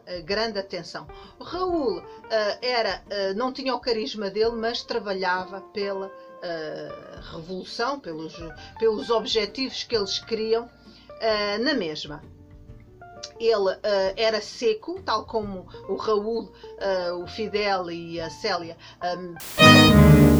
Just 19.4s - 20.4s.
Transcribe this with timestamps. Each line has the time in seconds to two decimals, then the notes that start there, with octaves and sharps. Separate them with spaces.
19.59 G#2 D#3 B3 D#5
19.91 D#2 D3 G#3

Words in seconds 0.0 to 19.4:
uh, grande atenção. Raul uh, era, não tinha o carisma dele, mas trabalhava pela revolução, pelos, pelos objetivos que eles queriam na mesma ele uh, era seco, tal como o Raul, uh, o Fidel e a Célia, um,